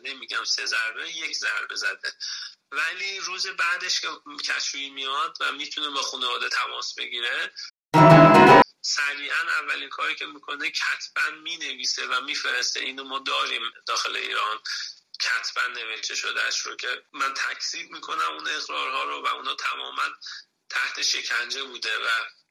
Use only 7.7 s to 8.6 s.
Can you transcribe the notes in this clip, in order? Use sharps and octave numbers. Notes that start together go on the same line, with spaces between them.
D#3 E3 F#3 E4
G#3 B3 E4
A#3 B3 F4 F#4
B3 C4 G4 G#4 A#4 C#5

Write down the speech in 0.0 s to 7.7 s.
نمیگم سه ضربه یک ضربه زده. ولی روز بعدش که کشویی میاد و می‌تونه با خانواده تماس بگیره